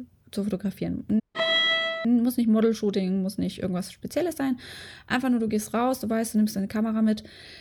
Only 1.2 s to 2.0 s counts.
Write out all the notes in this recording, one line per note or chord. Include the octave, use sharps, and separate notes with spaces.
E5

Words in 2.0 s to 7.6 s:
muss nicht Model-Shooting, muss nicht irgendwas Spezielles sein, einfach nur du gehst raus, du weißt, du nimmst deine Kamera mit.